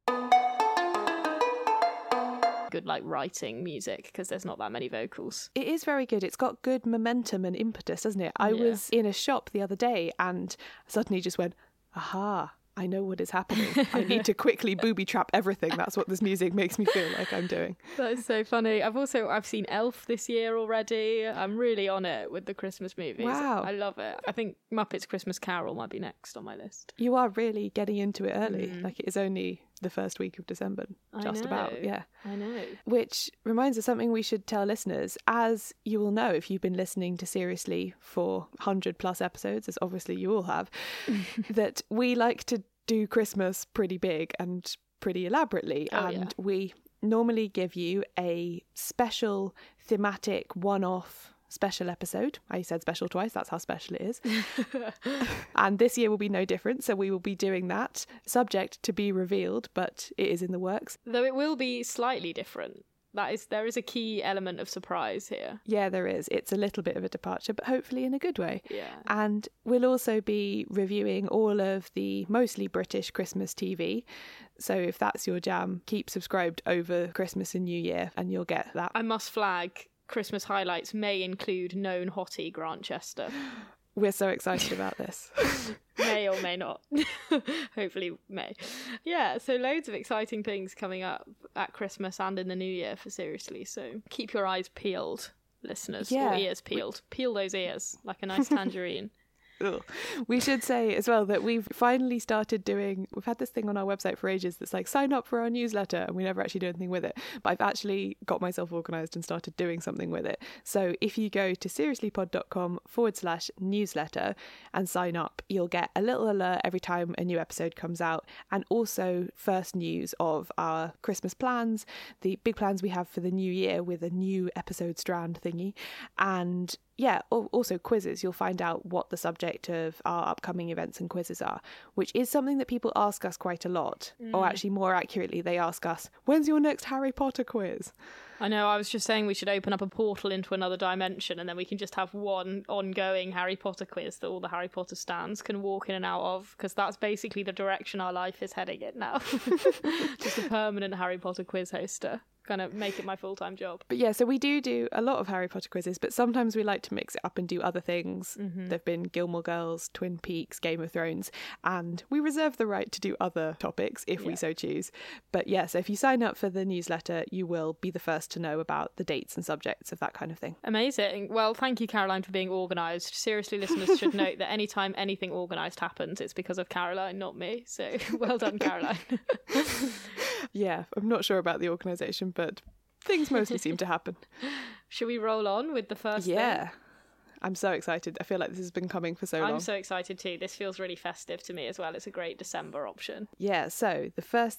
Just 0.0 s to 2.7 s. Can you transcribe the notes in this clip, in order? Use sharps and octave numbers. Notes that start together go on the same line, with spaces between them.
B3
F#5
A4
F4
G#3
E4
D#4
B4
A4
F5
B3
F5